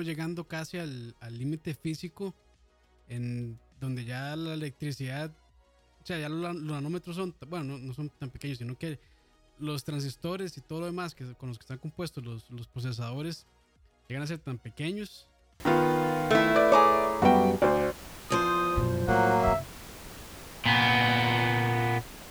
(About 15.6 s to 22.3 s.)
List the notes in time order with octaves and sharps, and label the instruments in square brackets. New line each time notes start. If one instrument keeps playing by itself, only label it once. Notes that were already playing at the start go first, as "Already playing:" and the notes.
[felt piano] D#3 B3 F4
[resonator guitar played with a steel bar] A3 E4
[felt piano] B4 D5
[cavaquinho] G#4 A#5 D6 [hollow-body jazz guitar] C#5
[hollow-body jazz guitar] F#2 G3 B3 [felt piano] F#4 B4 G5
[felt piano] D2 [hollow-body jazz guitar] C5 D5
[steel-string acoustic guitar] E2 F3 C5 [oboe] D#6
[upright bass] F#2 B2
[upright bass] A2 [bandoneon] F#3 A#3 [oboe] F#5
[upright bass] F#1 C3 [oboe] E5
[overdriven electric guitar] A#2 B3